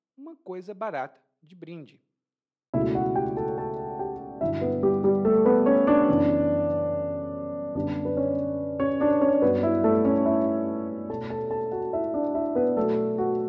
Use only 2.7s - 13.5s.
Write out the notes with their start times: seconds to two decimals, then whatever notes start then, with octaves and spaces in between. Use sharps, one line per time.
2.74 C#2 B2 F#3 A3 E4 E5
2.95 F#4 F#5
3.16 G4 G5
3.37 A4 A5
3.58 A4 A5
3.99 G4 G5
4.41 G2 D3 F#3 E4 E5
4.61 B3 B4
4.83 G3 G4
5.04 G3 G4
5.25 A3 A4
5.45 B3 B4
5.66 C#4 C#5
5.87 D4 D5
6.08 F#2 C#3 E3 B3
7.75 F#2 D3 G3 B3 D4 D5
8.05 B4
8.17 C#4 C#5
8.80 C#4 C#5
9.00 D4 D5
9.21 C#4 C#5
9.42 G2 F#3 B3 B4
9.63 E4
9.84 A3 A4
10.05 C#4 C#5
10.26 E4 E5
11.09 B2 A3 A4 A5
11.30 A4 A5
11.51 A4 A5
11.72 F#4 F#5
11.93 E4 E5
12.14 D4 D5
12.34 E4 E5
12.55 B3 B4
12.76 B2 F#3 A3 A4
13.18 F#4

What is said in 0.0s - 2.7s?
uma coisa barata de brinde.